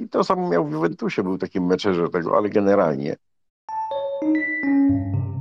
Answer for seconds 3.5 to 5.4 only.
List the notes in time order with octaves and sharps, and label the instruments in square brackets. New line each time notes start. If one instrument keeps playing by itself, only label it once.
[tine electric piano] A5
C#5
D#4
B6
C#4
G2
C3